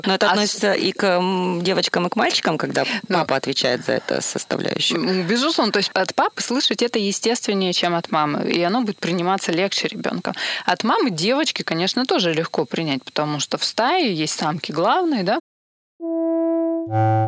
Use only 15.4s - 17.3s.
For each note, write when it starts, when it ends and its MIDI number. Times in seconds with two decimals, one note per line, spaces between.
16.03 16.89 64
16.89 17.25 45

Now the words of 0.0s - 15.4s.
Но это а относится и к девочкам, и к мальчикам, когда папа отвечает за это составляющую. Безусловно. То есть от папы слышать это естественнее, чем от мамы. И оно будет приниматься легче ребенка. От мамы девочки, конечно, тоже легко принять, потому что в стае есть самки главные, да,